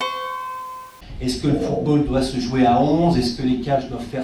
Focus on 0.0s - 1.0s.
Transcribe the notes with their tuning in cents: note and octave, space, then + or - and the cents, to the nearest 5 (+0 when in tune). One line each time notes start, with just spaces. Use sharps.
C5 -30 C#6 +0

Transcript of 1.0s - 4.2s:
Est-ce que le football doit se jouer à 11 Est-ce que les cages doivent faire